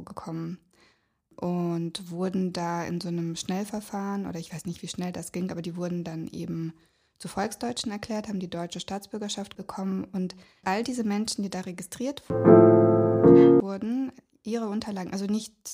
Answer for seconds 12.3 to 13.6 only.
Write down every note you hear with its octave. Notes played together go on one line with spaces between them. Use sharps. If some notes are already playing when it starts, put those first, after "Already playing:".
Already playing: A2 F3 C4
A2 F3 A3 C4 E4
C#3 F3 A#3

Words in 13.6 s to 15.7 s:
wurden, ihre Unterlagen, also nicht